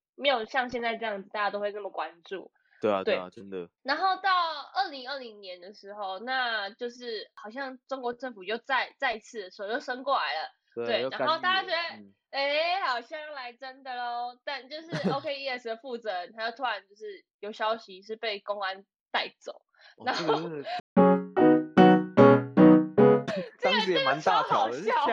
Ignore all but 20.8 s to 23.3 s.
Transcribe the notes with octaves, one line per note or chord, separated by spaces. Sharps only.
F#3 C#4 G#4
D#3 B3 D#4 F#4
D#3 F#3 B3 F#4
B2 G#3 C#4 G#4
D#3 F#3 B3 D#4
C#3 G#3 B3 G#4